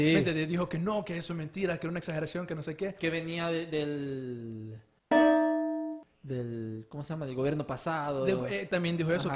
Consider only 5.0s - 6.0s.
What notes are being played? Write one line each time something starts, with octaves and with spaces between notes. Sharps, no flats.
D#4 D5 E5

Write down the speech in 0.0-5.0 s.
¿Me entiendes? Dijo que no, que eso es mentira, que era una exageración, que no sé qué. que venía de- del,